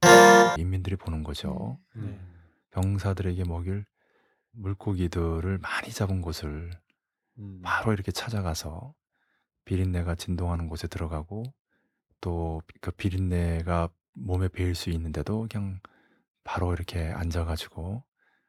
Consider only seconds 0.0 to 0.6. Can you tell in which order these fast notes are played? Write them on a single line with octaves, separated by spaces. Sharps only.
F3 A#3 F4 G3